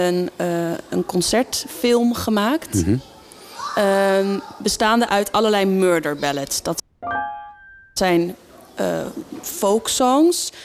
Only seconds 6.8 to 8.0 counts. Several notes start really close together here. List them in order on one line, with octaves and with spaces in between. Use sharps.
F5 D6 G6 G#5